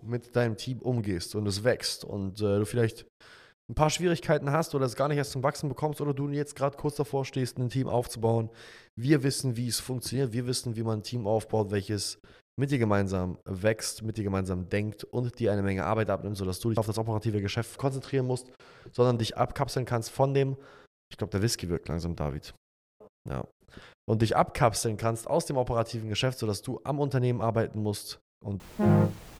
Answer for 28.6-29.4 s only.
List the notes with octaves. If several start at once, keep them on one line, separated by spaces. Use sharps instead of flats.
G#2 D#3 F3 G#3